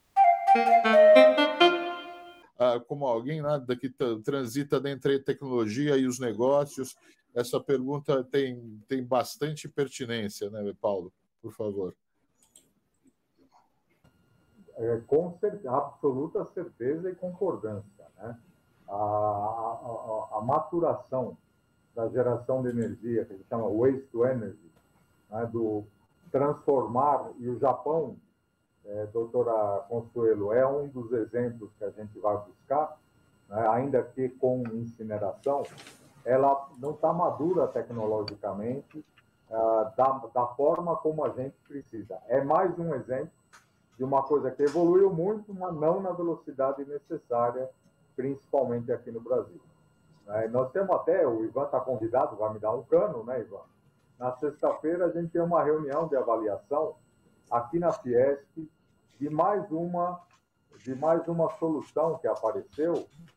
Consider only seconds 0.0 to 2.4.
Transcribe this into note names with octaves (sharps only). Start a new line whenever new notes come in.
G5
F5
G5
A#3
G5
F5
A3
D#5
C4
D4
F4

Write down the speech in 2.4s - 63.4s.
uh, como alguém né, que transita entre tecnologia e os negócios, essa pergunta tem, tem bastante pertinência, né, Paulo? Por favor. É, com certeza, absoluta certeza e concordância. Né? A, a, a, maturação da geração de energia, que a gente chama waste to energy, né, do transformar, e o Japão, é, doutora Consuelo, é um dos exemplos que a gente vai buscar, né, ainda que com incineração, ela não está madura tecnologicamente uh, da, da forma como a gente precisa. É mais um exemplo de uma coisa que evoluiu muito, mas não na velocidade necessária, principalmente aqui no Brasil. É, nós temos até, o Ivan está convidado, vai me dar um cano, né, Ivan? Na sexta-feira a gente tem uma reunião de avaliação aqui na Fiesp de mais uma de mais uma solução que apareceu